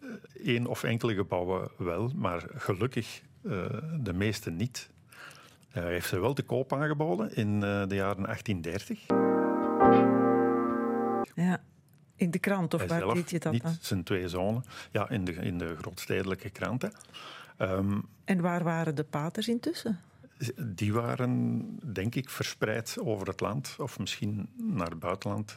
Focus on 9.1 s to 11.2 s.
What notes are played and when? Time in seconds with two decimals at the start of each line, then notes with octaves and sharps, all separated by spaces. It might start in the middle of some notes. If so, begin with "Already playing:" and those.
Already playing: A#2 G3 C4 D#4
9.80 A#2 G3 C4 G4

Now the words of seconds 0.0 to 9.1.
één of enkele gebouwen wel, maar gelukkig uh, de meeste niet. Hij heeft ze wel te koop aangeboden in uh, de jaren 1830.